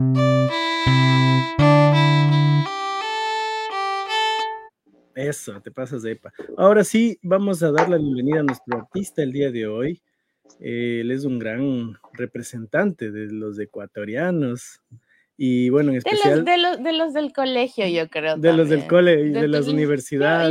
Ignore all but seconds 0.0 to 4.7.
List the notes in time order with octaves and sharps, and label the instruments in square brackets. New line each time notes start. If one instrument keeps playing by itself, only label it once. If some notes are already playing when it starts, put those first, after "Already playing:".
Already playing: [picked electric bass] C3
[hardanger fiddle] D5
E4
[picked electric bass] C3
[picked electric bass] D3 [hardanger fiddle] D4
[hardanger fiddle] E4
E4
G4
A4
G4
A4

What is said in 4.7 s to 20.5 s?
Eso, te pasas de EPA. Ahora sí, vamos a dar la bienvenida a nuestro artista el día de hoy. él es un gran representante de los ecuatorianos. Y bueno, en especial. De los, de los, del colegio, yo creo. De los del cole y de, las universidades.